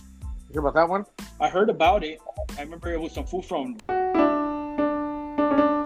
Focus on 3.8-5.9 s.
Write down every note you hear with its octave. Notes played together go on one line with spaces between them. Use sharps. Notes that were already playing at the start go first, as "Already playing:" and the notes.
F#4
E4
D4
D4
D4
C#4
D4